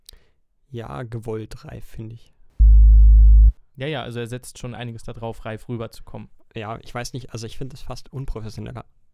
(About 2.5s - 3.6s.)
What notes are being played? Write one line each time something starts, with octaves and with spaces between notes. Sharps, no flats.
G#1